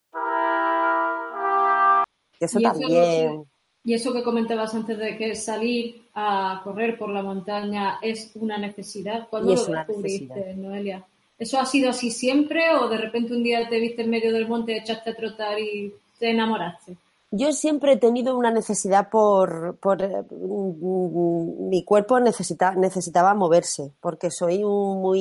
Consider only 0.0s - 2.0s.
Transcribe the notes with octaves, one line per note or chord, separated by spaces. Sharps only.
E4 G4 A#4
A#3 E4 G4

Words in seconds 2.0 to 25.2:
Eso también. Y eso que comentabas antes de que salir a correr por la montaña es una necesidad. ¿Cuándo lo descubriste, Noelia? ¿Eso ha sido así siempre o de repente un día te viste en medio del monte, echaste a trotar y te enamoraste? Yo siempre he tenido una necesidad por, por mm, mi cuerpo necesita, necesitaba moverse, porque soy muy